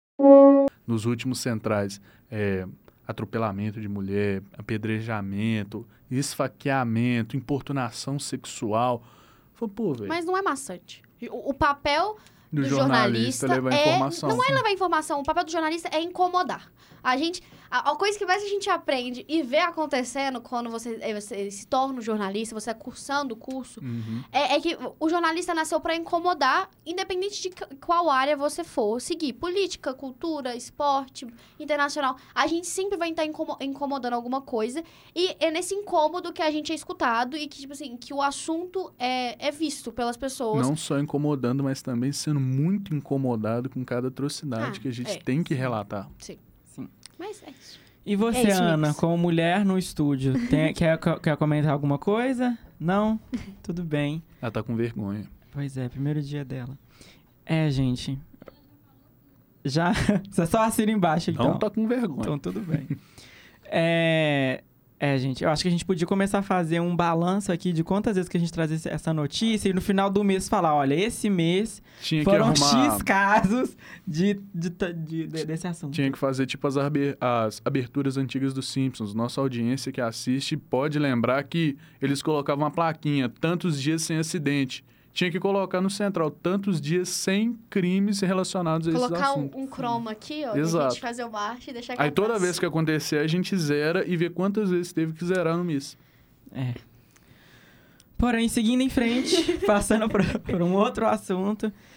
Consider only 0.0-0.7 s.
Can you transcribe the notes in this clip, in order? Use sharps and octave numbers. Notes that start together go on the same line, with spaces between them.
C#4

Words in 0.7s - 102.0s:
nos últimos centrais. É, atropelamento de mulher, apedrejamento, esfaqueamento, importunação sexual. Falei, pô, velho. Mas não é maçante. O, o papel Do do jornalista jornalista, levar é, informação. não é levar informação. O papel do jornalista é incomodar. A gente. A, a coisa que mais a gente aprende e vê acontecendo quando você, eh, você se torna um jornalista, você está cursando o curso, Uhum. é, é que o jornalista nasceu para incomodar, independente de qual área você for seguir. Política, cultura, esporte, internacional. A gente sempre vai estar incomo- incomodando alguma coisa. E é nesse incômodo que a gente é escutado e que, tipo assim, que o assunto é, é visto pelas pessoas. Não só incomodando, mas também sendo muito incomodado com cada atrocidade Ah, que a gente é. tem que relatar. Sim. Mas é isso. E você, É isso, Ana, amigos. como mulher no estúdio, tem- quer, quer comentar alguma coisa? Não? Tudo bem. Ela tá com vergonha. Pois é, primeiro dia dela. É, gente. Já. Você só assina embaixo, então. Não tá com vergonha. Então, tudo bem. É. É, gente, eu acho que a gente podia começar a fazer um balanço aqui de quantas vezes que a gente traz essa notícia e no final do mês falar, olha, esse mês tinha foram arrumar... X casos de, de- de- de- desse assunto. Tinha que fazer tipo as, as aberturas antigas dos Simpsons. Nossa audiência que assiste pode lembrar que eles colocavam uma plaquinha, tantos dias sem acidente. Tinha que colocar no central, tantos dias sem crimes relacionados a esses Colocar um, assuntos. um chroma aqui, ó, pra Exato. gente fazer uma arte e deixar Aí toda vez que acontecer, a gente zera e vê quantas vezes teve que zerar no mês. É. Porém, seguindo em frente, passando para um outro assunto,